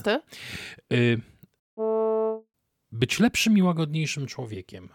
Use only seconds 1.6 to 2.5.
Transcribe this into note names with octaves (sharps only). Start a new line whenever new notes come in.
A3